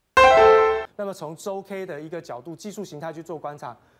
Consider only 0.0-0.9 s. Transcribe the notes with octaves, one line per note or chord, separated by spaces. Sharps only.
C5
G5
E5
A4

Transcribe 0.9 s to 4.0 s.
那么从周 K 的一个角度，技术形态去做观察。